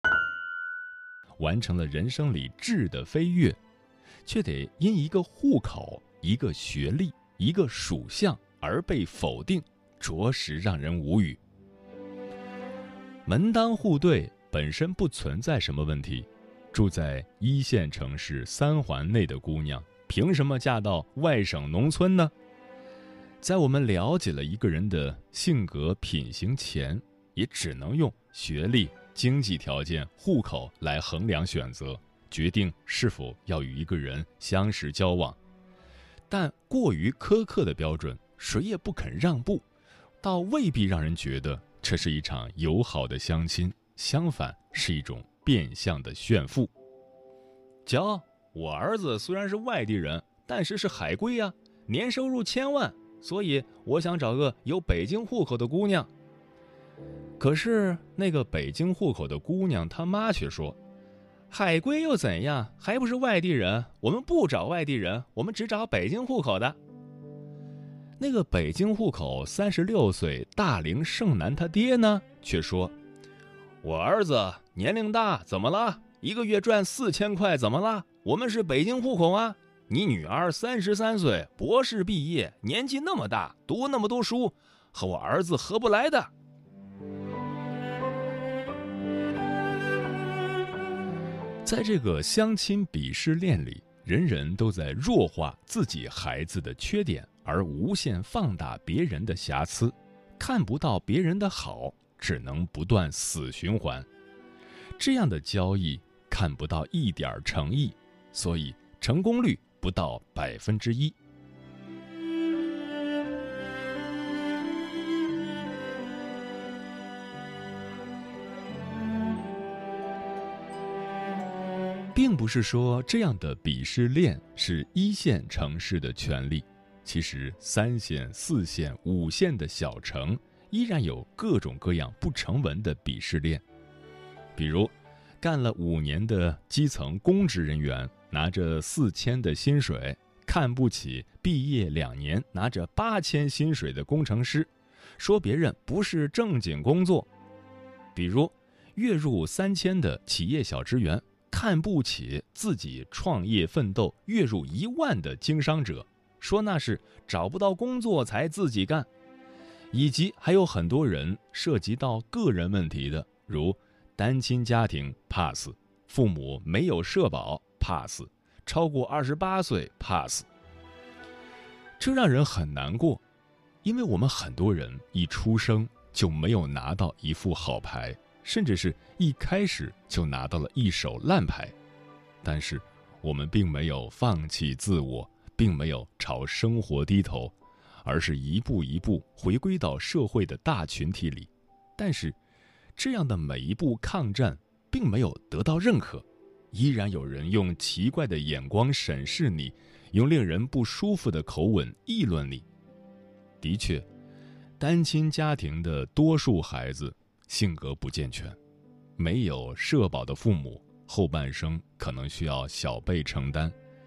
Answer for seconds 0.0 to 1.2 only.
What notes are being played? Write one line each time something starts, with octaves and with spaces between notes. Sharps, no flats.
F#6
F6